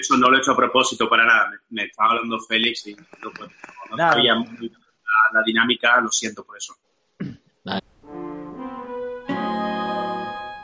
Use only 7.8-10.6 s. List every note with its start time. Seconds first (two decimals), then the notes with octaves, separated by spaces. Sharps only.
8.04 D3 F3
8.55 B3 C4
8.85 B4
9.29 A2 F#3 B3 C#4 C5 D#5 G#5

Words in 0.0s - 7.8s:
hecho, no lo he hecho a propósito para nada. Me, me estaba hablando Félix y no, no sabía la, la dinámica, lo siento por eso. Nada,